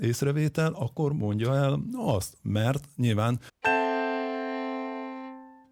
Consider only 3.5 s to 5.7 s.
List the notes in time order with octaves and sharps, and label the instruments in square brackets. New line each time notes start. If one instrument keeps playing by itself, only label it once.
[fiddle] C4 [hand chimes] A4 E5 F#5 [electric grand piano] A5 G6 E7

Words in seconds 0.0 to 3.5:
észrevétel, akkor mondja el azt, mert nyilván,